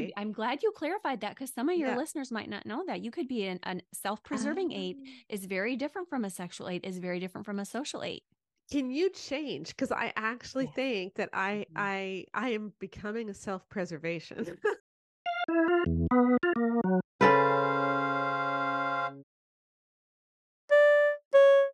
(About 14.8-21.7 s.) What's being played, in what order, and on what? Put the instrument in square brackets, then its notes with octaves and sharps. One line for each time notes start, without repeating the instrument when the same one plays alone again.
[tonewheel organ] F5
E4
F4
E2
B3
F4
A#3
F#3
[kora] C#3 A4 B4 [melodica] C#4 C5 F5
[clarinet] D5
C#5